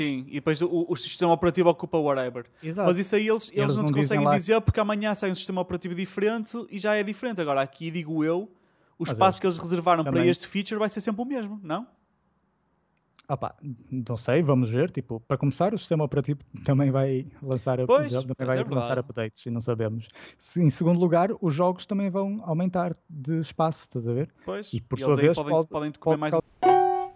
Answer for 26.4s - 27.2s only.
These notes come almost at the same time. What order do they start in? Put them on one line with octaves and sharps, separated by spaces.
F#5 F#4 G5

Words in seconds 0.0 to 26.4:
Sim, e depois o, o, sistema operativo ocupa whatever. Exato. Mas isso aí eles, eles, eles não, não te conseguem lá... dizer porque amanhã sai um sistema operativo diferente e já é diferente. Agora aqui digo eu, o espaço que eles reservaram Também. para este feature vai ser sempre o mesmo, não? Opa, não sei, vamos ver. Tipo, para começar, o sistema operativo também vai lançar, pois, também vai é lançar updates e não sabemos. Em segundo lugar, os jogos também vão aumentar de espaço, estás a ver? Pois, e por e sua vez podem, pode, podem comer mais causar...